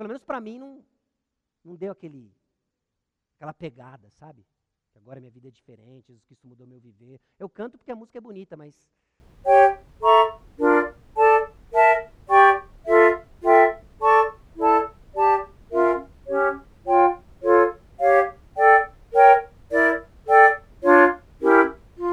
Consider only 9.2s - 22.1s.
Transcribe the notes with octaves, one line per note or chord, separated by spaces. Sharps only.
G4 C#5 G5
A4 E5 A#5 C#6
D4 F4 A#4 D5
A4 D5 A5
A#4 E5 A5
G4 D5 G5 C#6
F4 A4 E5
F4 A4 E5 G5
A4 D5 A5 C#6
E4 A4 D5 A5
G4 D5 A5
C#4 F4 A#4 E5
C#4 G4 C#5
F4 C#5 G5
F4 A4 C#5
G4 C#5 F5
A4 D5 G5
A#4 C#5 G5
E4 A#4 D5
A4 D5 G5
D4 F4 C#5
C#4 E4 G4 A#4
F4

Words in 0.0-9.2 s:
Pelo menos para mim não, não deu aquele, aquela pegada, sabe? Que agora minha vida é diferente, Jesus Cristo mudou meu viver. Eu canto porque a música é bonita, mas